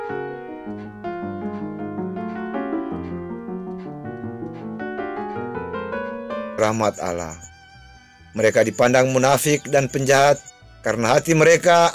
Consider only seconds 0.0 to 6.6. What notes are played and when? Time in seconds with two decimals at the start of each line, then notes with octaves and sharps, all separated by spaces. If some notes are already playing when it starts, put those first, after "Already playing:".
Already playing: G#4 A#4
0.09 C#3 F#4
0.28 B3
0.47 D#4
0.66 G#2
0.85 G#3
1.04 F3 F4
1.22 G2
1.41 G#3
1.60 D#3
1.79 G#2 F4
1.98 F#3
2.16 A3 F4
2.35 A3 F#4
2.54 C#4 F4 G4
2.72 E4
2.91 F2
3.11 F3
3.29 A#3
3.48 F#3
3.67 F#3
3.86 D3
4.04 A#2 F#4
4.23 A#2
4.42 E3
4.61 A3
4.79 D4 F#4
4.98 D4 F4 G4
5.16 G#3 F#4 G#4
5.35 B2 G#4 A#4
5.54 F2 A4 B4
5.73 G#3 A#4 C5
5.92 A#3 B4 C#5
6.11 A#3
6.30 A3 C5 D5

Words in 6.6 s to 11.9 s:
rahmat Allah. Mereka dipandang munafik dan penjahat karena hati mereka